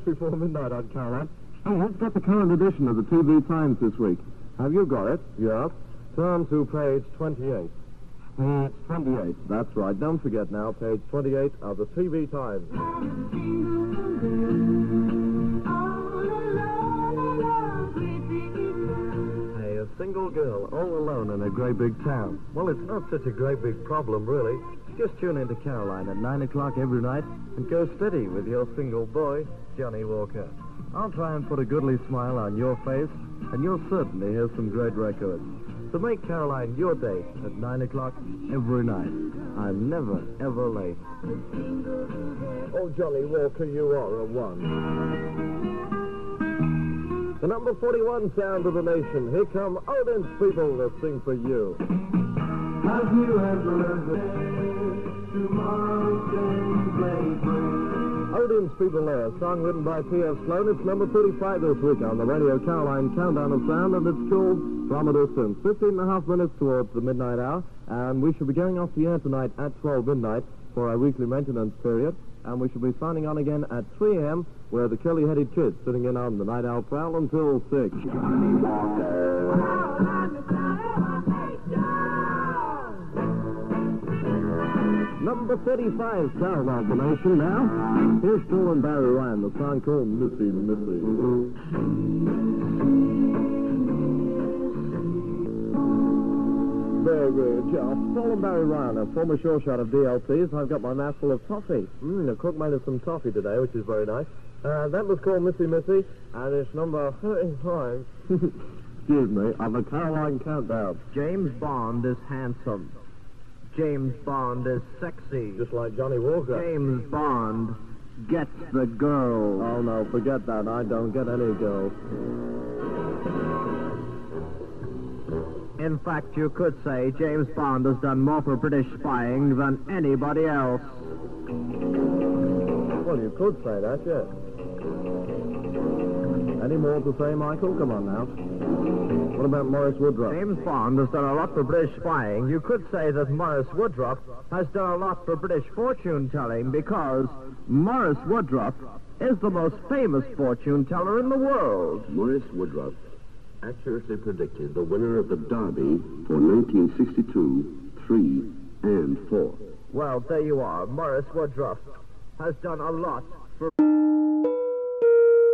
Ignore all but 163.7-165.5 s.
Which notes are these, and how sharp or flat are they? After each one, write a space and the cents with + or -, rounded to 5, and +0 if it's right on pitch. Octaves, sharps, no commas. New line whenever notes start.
D#4 -35
B4 -5
A#4 +0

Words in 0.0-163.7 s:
before midnight on Caroline. Hey, let's get the current edition of the TV Times this week. Have you got it? Yes. Turn to page 28. Page 28. That's right. Don't forget now, page 28 of the TV Times. Hey, a single girl all alone in a great big town. Well, it's not such a great big problem, really. Just tune into Caroline at 9 o'clock every night and go steady with your single boy, Johnny Walker. I'll try and put a goodly smile on your face, and you'll certainly hear some great records. So make Caroline your date at 9 o'clock every night. I'm never, ever late. Oh, Johnny Walker, you are a one. The number 41 sound of the nation. Here come Odin's people to sing for you. Have you ever heard tomorrow's day play free? Millions People There, song written by P.F. Sloan. It's number 35 this week on the Radio Caroline Countdown of Sound, and it's called From a Distance. 15 and a half minutes towards the midnight hour, and we shall be going off the air tonight at 12 midnight for our weekly maintenance period, and we shall be signing on again at 3 a.m., where the curly-headed kids sitting in on the Night Owl Prowl until 6. Number 35 sound confirmation now. Here's Phil and Barry Ryan, the song called Missy Missy. Very good. Phil and Barry Ryan, a former sure shot of DLT's. I've got my mouthful of toffee. Mm, the cook made us some toffee today, which is very nice. Uh, that was called Missy Missy, and it's number 35. Excuse me, on the Caroline Countdown. James Bond is handsome. James Bond is sexy. Just like Johnny Walker. James Bond gets the girl. Oh, no, forget that. I don't get any girls. In fact, you could say James Bond has done more for British spying than anybody else. Well, you could say that, yes. Any more to say, Michael? Come on now. What about Morris Woodruff? James Bond has done a lot for British spying. You could say that Morris Woodruff has done a lot for British fortune telling because Morris Woodruff is the most famous fortune teller in the world. Morris Woodruff accurately predicted the winner of the Derby for 1962, 3, and 4. Well, there you are. Morris Woodruff has done a lot for